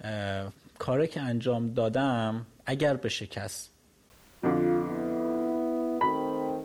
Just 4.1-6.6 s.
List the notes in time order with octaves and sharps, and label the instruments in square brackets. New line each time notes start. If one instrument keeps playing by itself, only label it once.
[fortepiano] F2 D3 [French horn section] F4
[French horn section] B3 E4
[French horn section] D#3 A3 C4 [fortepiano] B5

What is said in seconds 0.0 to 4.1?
کاری که انجام دادم اگر به شکست